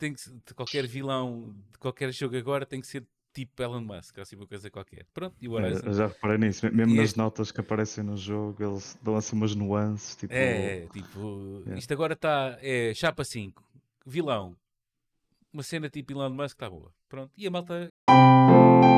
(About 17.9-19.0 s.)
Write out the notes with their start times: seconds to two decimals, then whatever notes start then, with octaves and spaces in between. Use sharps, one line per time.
18.08 C3 G5 B5
18.48 F3 A3
18.82 G5